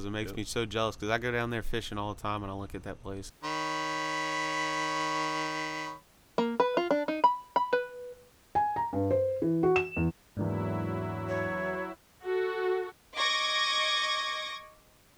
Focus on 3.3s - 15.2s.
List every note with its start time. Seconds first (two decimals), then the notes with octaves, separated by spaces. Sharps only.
3.44 D#3 C#5 B5
6.38 A#3
6.60 B4
6.77 F4
6.91 D4
7.08 D#4
7.24 B5
7.56 B5
7.73 B4
8.55 G#5
8.76 A#5
8.93 G2
9.11 C5
9.42 E3
9.63 F#4
9.76 E7
9.97 E2
10.37 E2 G#2 F#3 A#3 D4 E4
11.29 C#5
12.22 F#4 A4
13.17 D#5 C#6 D6 G#6 A#6